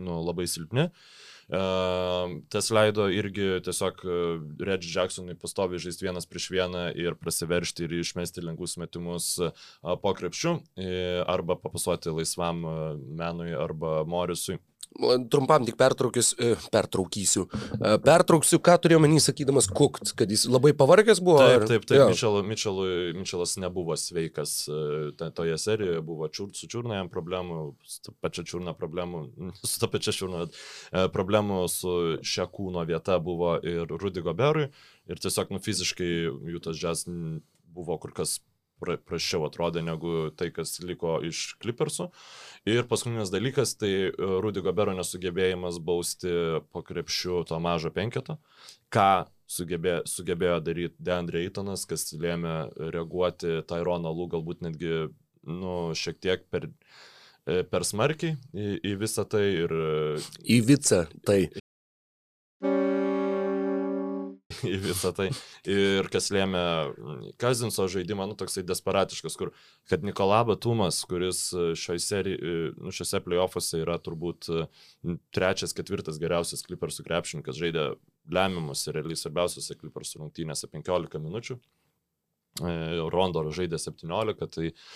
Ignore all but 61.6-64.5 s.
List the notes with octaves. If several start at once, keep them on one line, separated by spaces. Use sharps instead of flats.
G3 C#4